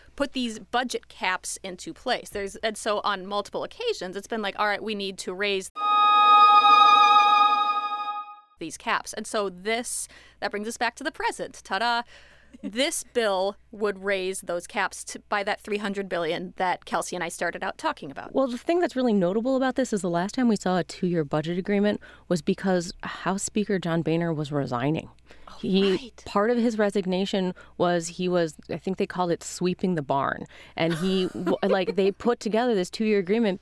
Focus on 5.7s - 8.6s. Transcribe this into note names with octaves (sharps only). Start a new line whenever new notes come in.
G#5 D#6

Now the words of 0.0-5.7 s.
put these budget caps into place. There's and so on multiple occasions it's been like all right, we need to raise